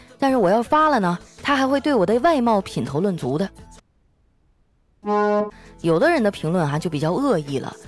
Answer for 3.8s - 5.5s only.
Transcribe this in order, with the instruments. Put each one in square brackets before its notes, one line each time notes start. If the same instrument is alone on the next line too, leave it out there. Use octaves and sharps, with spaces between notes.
[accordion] G#3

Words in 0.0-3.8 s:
但是我要发了呢，他还会对我的外貌品头论足的。